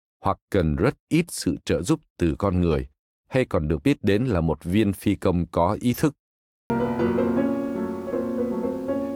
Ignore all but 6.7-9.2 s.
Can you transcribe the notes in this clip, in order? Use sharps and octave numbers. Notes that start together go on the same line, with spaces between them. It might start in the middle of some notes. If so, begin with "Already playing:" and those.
Already playing: C2 A#2 F#3 A#3 A#4
B3 B4
A#2 F#3 B3 B4
C4 C5
A#2 C#4 C#5
F#3 A3
C#5
A#2 C4 C5
B3 B4
F#3 A3
C4 C5
A#2 C#4 C#5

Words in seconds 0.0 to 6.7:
hoặc cần rất ít sự trợ giúp từ con người, hay còn được biết đến là một viên phi công có ý thức.